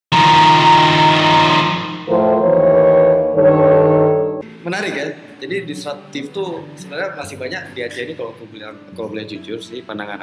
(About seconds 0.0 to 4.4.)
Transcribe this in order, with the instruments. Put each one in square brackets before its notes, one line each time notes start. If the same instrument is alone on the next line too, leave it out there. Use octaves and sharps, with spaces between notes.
[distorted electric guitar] D#3 F3 [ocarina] A#5
[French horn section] A2 F3 F4 A#4 C5
D#2 E3 B4 C#5
G2 D#3 A4 C#5